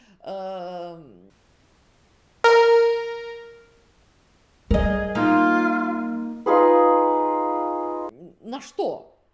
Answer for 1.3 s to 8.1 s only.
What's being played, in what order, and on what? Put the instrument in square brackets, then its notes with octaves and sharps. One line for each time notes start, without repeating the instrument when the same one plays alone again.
[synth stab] A#4
[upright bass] G3 [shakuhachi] G#4 [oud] A#4 D#5
[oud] A#3 D#4 [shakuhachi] F4
[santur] D#4 F4 G#4 B4